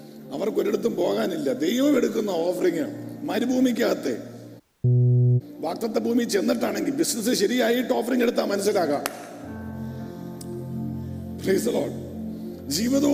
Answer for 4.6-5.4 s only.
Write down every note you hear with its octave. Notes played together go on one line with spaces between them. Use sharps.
B2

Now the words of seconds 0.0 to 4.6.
അവർക്ക് ഒരിടത്തും പോകാനില്ല. ദൈവം എടുക്കുന്ന ഓഫറിങ് മരുഭൂമിക്കകത്തെ.